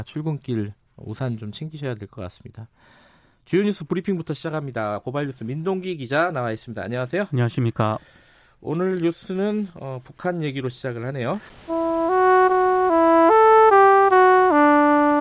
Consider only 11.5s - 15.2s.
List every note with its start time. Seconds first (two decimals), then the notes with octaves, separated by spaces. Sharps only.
11.69 E4
12.09 F#4
12.49 F#4
12.90 E4
13.30 A4
13.71 G4
14.11 F#4
14.51 D4